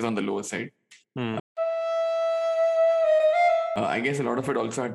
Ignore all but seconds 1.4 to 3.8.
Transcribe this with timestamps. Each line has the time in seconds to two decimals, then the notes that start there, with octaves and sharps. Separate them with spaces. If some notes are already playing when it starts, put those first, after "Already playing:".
1.58 E5
3.04 D#5
3.20 D#5
3.34 F5
3.49 E5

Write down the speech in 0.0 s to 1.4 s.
is on the lower side. Mm.